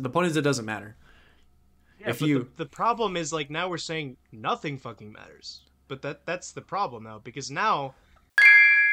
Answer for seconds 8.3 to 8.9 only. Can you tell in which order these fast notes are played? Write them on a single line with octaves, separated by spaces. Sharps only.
G#6 C7 D7